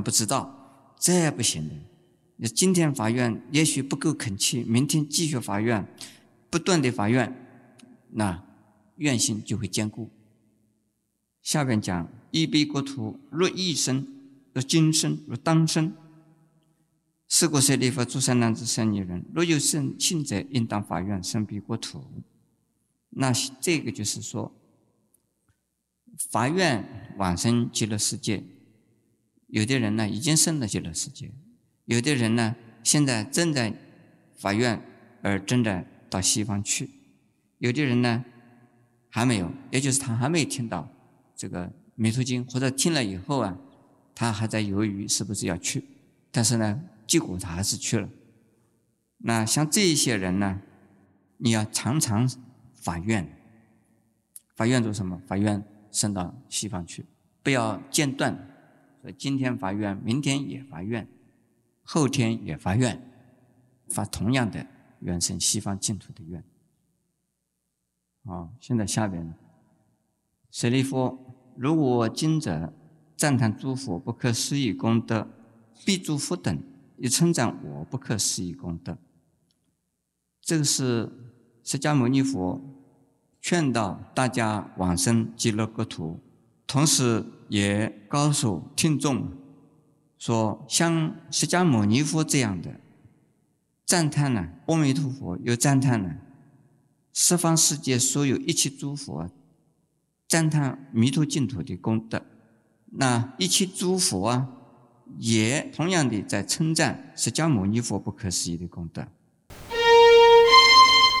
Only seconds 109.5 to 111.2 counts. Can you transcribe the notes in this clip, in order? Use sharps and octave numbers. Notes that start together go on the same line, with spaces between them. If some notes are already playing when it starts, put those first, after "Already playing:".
A#4
C6